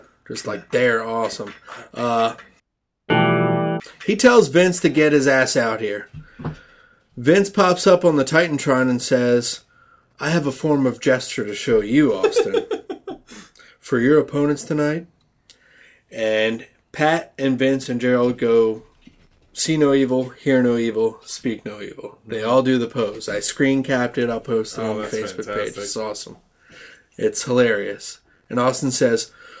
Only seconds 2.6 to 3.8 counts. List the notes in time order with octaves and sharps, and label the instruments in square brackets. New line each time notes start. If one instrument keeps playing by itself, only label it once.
[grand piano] B2 F3 [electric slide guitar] E3 [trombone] G3 [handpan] A3 G4 A4